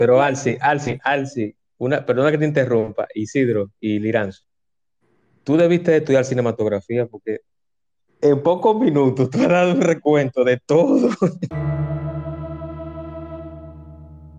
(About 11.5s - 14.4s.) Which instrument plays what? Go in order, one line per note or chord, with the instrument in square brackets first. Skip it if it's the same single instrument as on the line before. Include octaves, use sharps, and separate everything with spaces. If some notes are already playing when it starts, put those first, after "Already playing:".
[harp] D#2 D3 B6 [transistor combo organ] E4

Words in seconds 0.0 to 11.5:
Pero Alci, Alci, Alci, una, perdona que te interrumpa, Isidro y Liranzo. Tú debiste estudiar cinematografía porque en pocos minutos tú has dado un recuento de todo.